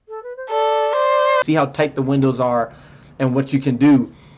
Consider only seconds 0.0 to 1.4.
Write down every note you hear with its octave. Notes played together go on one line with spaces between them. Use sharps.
A4
B4
C5
A4 D5
C5